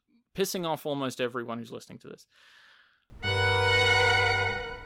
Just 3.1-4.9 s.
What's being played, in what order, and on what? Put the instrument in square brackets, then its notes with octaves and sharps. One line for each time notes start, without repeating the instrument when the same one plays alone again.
[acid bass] G2 [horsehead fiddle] A#4 B4 [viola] F#5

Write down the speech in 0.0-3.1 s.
pissing off almost everyone who's listening to this.